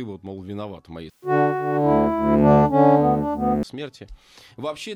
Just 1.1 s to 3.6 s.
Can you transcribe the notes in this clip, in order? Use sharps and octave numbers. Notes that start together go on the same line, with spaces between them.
D3 F#4
D3
D2 E4
D2
D3 D4
D3 C#4
D2 B3
D4
D2
B3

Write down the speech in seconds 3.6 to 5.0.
смерти. Вообще